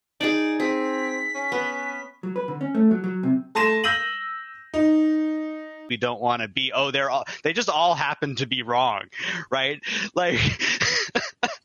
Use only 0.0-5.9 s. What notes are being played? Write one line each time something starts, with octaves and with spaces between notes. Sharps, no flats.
D#4 G#4 D5
C4 G#4 B6
C#4
B3
F#3
B4
D3
C#4
A3
F#3
F#3
C3
A3 A5 C6 A#6 D#7 E7
E6 G6 A#6 D#7 F#7
D#4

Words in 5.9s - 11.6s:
we don't want to be oh they're all they just all happen to be wrong right like